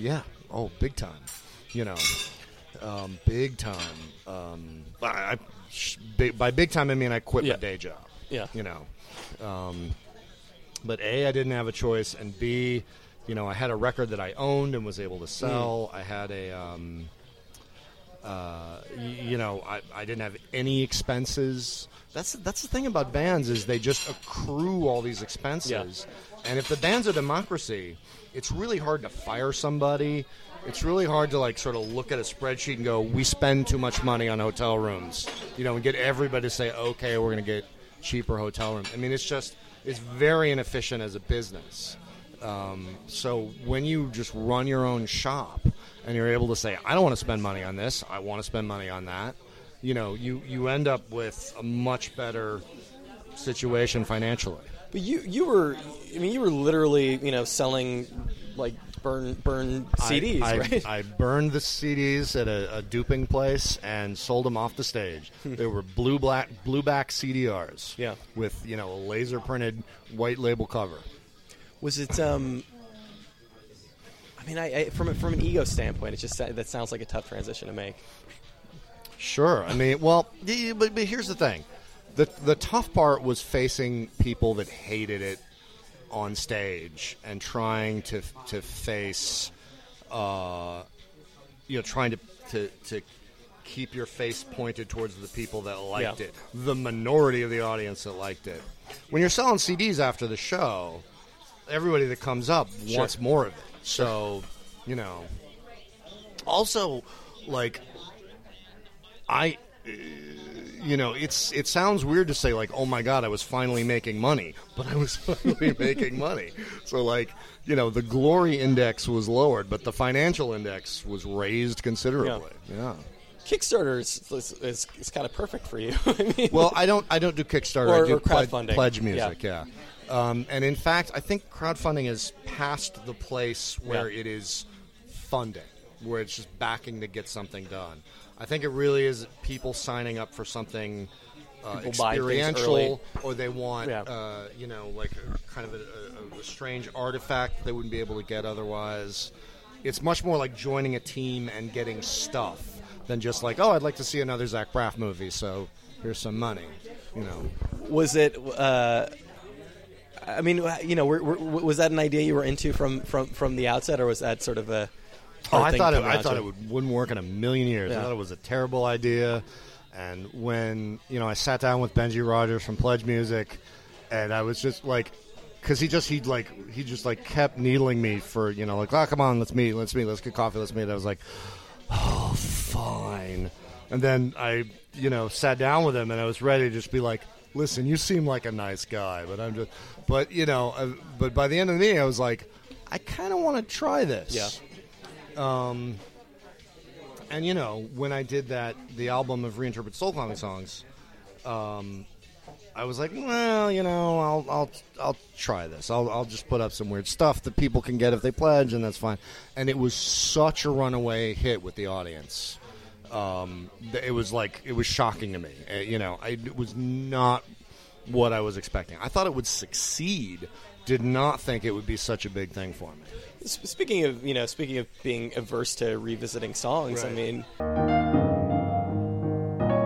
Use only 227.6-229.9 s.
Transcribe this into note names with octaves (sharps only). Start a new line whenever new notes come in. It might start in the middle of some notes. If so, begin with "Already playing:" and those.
Already playing: D#2 D#3 D#5
D#2 D#3 G5
F5
F5
G1 F2 C#3 D#5
G1 F2 C#3 F5
F5
G#1 G#2 D#3
G#1 G#2 D#3
C2 A#2 D#5
C#5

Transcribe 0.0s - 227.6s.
Yeah, oh, big time. You know, um, big time. Um, I, I, big, by big time, I mean I quit Yeah. my day job. Yeah. You know, um, but A, I didn't have a choice, and B, you know, I had a record that I owned and was able to sell. I had a, um, uh, y- you know, I, I didn't have any expenses. That's that's the thing about bands is they just accrue all these expenses, and if the band's a democracy, it's really hard to fire somebody. It's really hard to like sort of look at a spreadsheet and go, we spend too much money on hotel rooms, you know, and get everybody to say, okay, we're going to get cheaper hotel rooms. I mean, it's just it's very inefficient as a business. Um, so when you just run your own shop and you're able to say, I don't want to spend money on this, I want to spend money on that, you know, you, you end up with a much better situation financially. But you you were I mean you were literally you know selling like burn burn CDs I, I, right? I burned the CDs at a, a duping place and sold them off the stage. they were blue black blue back CDRs. Yeah. with you know a laser printed white label cover. Was it? um I mean, I, I from from an ego standpoint, it just that sounds like a tough transition to make. Sure. I mean, well, but, but here's the thing: the the tough part was facing people that hated it on stage and trying to to face, uh, you know, trying to to to keep your face pointed towards the people that liked Yeah. it, the minority of the audience that liked it. When you're selling CDs after the show, everybody that comes up Sure. wants more of it. So, you know. Also, like I, you know, it's it sounds weird to say like, oh my god, I was finally making money, but I was finally making money. So like, you know, the glory index was lowered, but the financial index was raised considerably. Yeah. Kickstarter is, is, is, is kind of perfect for you. I mean, Well, I don't I don't do Kickstarter. Or- I do or crowdfunding. pledge music. Yeah. Um, and in fact, I think crowdfunding is past the place where Yeah. it is funding, where it's just backing to get something done. I think it really is people signing up for something uh, experiential, or they want, Yeah. uh, you know, like a, kind of a, a, a strange artifact they wouldn't be able to get otherwise. It's much more like joining a team and getting stuff than just like, oh, I'd like to see another Zach Braff movie, so here's some money. You know, was it? Uh, I mean, you know, were, were, was that an idea you were into from, from, from the outset, or was that sort of a? Oh, I thought it. I thought it would, wouldn't work in a million years. Yeah. I thought it was a terrible idea. And when you know, I sat down with Benji Rogers from Pledge Music, and I was just like, because he just he like he just like kept needling me for you know like oh come on let's meet let's meet let's get coffee let's meet. I was like, oh fine. And then I you know sat down with him and I was ready to just be like, listen, you seem like a nice guy, but I'm just but you know uh, but by the end of the meeting I was like, I kind of want to try this. Yeah. Um, and you know, when I did that, the album of reinterpret Soul Coughing songs, um, I was like, well, you know, I'll I'll I'll try this. I'll I'll just put up some weird stuff that people can get if they pledge, and that's fine. And it was such a runaway hit with the audience. Um, it was like it was shocking to me. Uh, you know, I, it was not what I was expecting. I thought it would succeed. Did not think it would be such a big thing for me. Speaking of you know, speaking of being averse to revisiting songs, I mean,